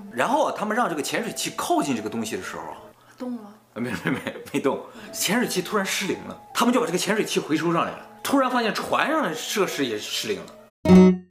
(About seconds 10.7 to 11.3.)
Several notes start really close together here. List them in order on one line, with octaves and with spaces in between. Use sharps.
D#4 F#3 G4 F#4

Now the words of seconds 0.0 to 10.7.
然后啊，他们让这个潜水器靠近这个东西的时候啊，动了？没没没没动。潜水器突然失灵了，他们就把这个潜水器回收上来了。突然发现船上的设施也失灵了，